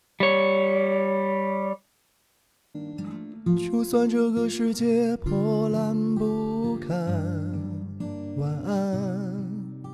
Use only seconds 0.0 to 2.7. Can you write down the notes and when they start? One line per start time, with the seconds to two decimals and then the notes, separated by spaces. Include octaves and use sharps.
0.20 G3 C#5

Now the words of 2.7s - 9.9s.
就算这个世界破烂不堪。晚安，